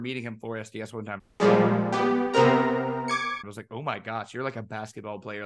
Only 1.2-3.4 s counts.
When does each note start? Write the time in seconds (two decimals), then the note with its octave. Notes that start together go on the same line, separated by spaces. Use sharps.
1.40 A#2 F3 G3 G#3
1.92 B3 G4
2.34 C3 B3 C4 A#4 A#5
3.08 D6 G#6 C#7